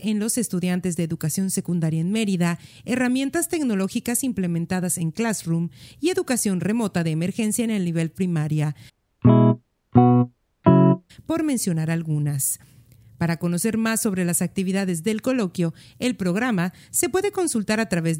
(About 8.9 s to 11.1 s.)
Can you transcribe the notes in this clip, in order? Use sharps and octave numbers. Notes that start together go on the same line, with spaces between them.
B2 G#3 E4
B2 B3 F#4
C#3 F#3 E4